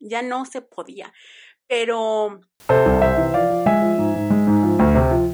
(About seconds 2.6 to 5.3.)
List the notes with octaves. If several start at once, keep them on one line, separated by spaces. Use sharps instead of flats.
C3 A4 C5
C2
C3 C5 E5
E3
F3 D5 F5
F3
G#3 E5 G#5
F3
G#2
G#2
G#3
G#2
F3
D2
C3
F3